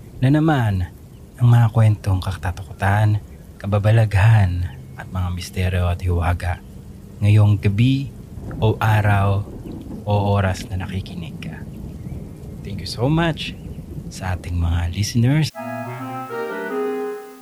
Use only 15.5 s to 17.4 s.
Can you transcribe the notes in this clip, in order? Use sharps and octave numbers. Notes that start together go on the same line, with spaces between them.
A#2 A#3 B3 E5 G#5
B2
C4
A#3 D#4 G4 A#4
F#3 A3 D4 G4 B4
C4 G#4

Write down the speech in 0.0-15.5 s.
na naman ng mga kwentong kakatatakutan, kababalaghan at mga misteryo at hiwaga. Ngayong gabi o araw o oras na nakikinig ka. Thank you so much sa ating mga listeners.